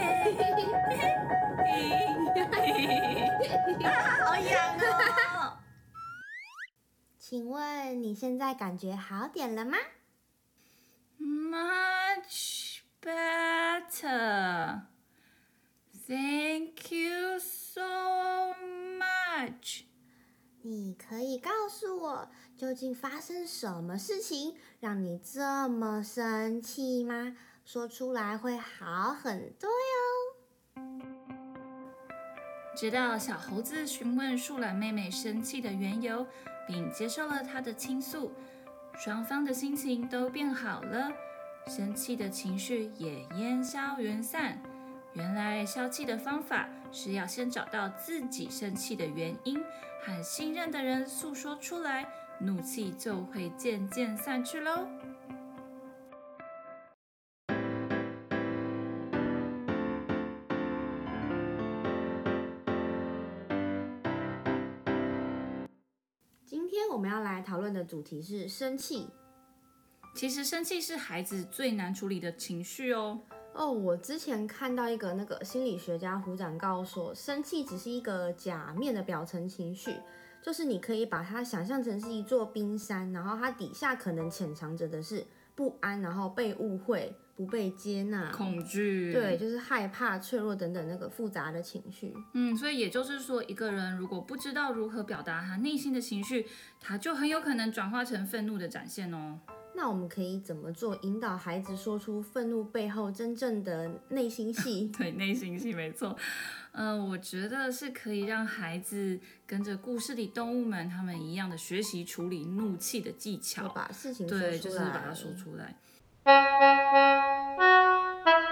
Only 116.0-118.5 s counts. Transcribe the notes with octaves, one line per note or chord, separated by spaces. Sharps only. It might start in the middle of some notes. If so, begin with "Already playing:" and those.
C#4
C#4
C#4
F#4
E4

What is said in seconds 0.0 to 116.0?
好痒哦！请问你现在感觉好点了吗？Much better. Thank you so much. 你可以告诉我，究竟发生什么事情让你这么生气吗？说出来会好很多哟。直到小猴子询问树懒妹妹生气的缘由，并接受了她的倾诉，双方的心情都变好了，生气的情绪也烟消云散。原来消气的方法是要先找到自己生气的原因，和信任的人诉说出来，怒气就会渐渐散去喽。我们要来讨论的主题是生气。其实生气是孩子最难处理的情绪哦。哦，我之前看到一个那个心理学家胡展告说，生气只是一个假面的表层情绪，就是你可以把它想象成是一座冰山，然后它底下可能潜藏着的是不安，然后被误会、不被接纳、恐惧，对，就是害怕、脆弱等等那个复杂的情绪。嗯，所以也就是说，一个人如果不知道如何表达他内心的情绪，他就很有可能转化成愤怒的展现哦。那我们可以怎么做引导孩子说出愤怒背后真正的内心戏？对，内心戏没错。嗯、呃，我觉得是可以让孩子跟着故事里动物们他们一样的学习处理怒气的技巧，把事情对，就是把它说出来。